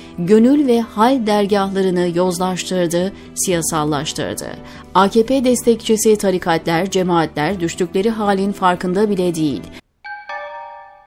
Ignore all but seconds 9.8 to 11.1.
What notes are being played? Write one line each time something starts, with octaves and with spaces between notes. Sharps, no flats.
G#5 G6
D5 G5 G#5 A#5 D6 A6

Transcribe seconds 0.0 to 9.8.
gönül ve hal dergahlarını yozlaştırdı, siyasallaştırdı. AKP destekçisi tarikatlar, cemaatler düştükleri halin farkında bile değil.